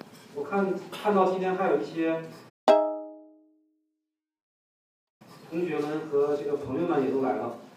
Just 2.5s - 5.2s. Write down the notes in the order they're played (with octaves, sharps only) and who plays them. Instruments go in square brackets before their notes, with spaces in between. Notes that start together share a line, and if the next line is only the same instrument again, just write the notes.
[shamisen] D#4 G#4 E5